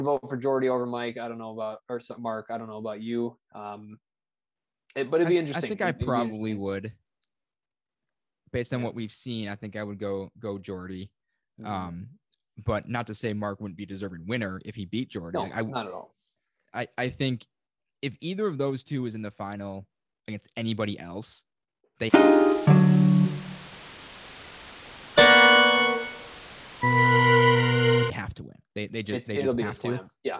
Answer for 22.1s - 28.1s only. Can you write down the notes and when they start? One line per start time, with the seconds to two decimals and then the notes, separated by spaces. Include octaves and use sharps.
22.14 D4 D#4 F4 G4 G#4 D#5
22.67 D3 F#3
25.18 A#3 B3 A#4 D5 C#6 F#6
26.83 B2 A#4 B5 C6 F#6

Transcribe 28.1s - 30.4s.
have to win. They they just it, they just have slam. to. Yeah,